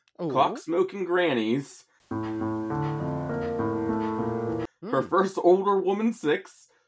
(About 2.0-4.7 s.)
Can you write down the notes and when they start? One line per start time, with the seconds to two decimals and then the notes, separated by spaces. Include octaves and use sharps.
2.11 A2
2.41 A2
2.70 D3
3.00 F2
3.29 A#3
3.59 A2
3.89 A3
4.18 A#2
4.47 E3